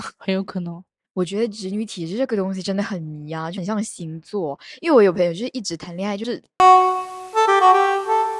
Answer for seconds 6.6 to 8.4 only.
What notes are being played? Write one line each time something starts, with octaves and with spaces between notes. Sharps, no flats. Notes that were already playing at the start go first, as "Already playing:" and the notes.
Already playing: F#4
A4
G4
F#4
G4
A4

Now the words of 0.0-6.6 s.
很有可能。我觉得直女体质这个东西真的很迷啊，就很像星座。因为我有朋友就是一直谈恋爱，就是